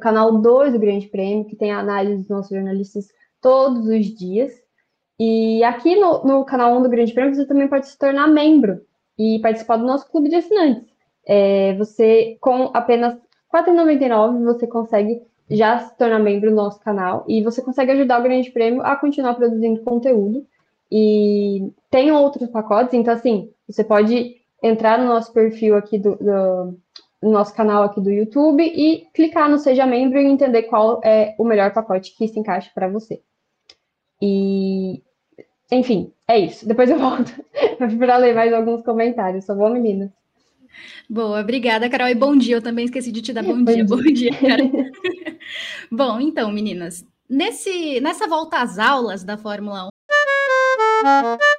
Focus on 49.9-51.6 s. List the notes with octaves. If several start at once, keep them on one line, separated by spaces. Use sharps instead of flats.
D5
C#5
C5
A4
C#4
A#3
D5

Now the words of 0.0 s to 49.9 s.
canal 2 do Grande Prêmio, que tem a análise dos nossos jornalistas todos os dias. E aqui no, no canal 1 do Grande Prêmio, você também pode se tornar membro e participar do nosso clube de assinantes. É, você, com apenas 4,99 você consegue já se tornar membro do nosso canal e você consegue ajudar o Grande Prêmio a continuar produzindo conteúdo. E tem outros pacotes, então assim, você pode entrar no nosso perfil aqui do, do no nosso canal aqui do YouTube e clicar no Seja Membro e entender qual é o melhor pacote que se encaixa para você. E, enfim, é isso. Depois eu volto para ler mais alguns comentários. Sou boa menina. Boa, obrigada, Carol. E bom dia. Eu também esqueci de te dar bom, bom dia. dia. Bom dia, Carol. bom, então, meninas, nesse, nessa volta às aulas da Fórmula